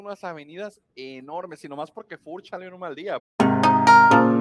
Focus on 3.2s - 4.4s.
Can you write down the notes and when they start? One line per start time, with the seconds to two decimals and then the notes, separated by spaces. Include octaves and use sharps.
3.39 G#2 C3 D#3
3.63 D#4
3.87 A#4
4.10 A#2 C#3 F3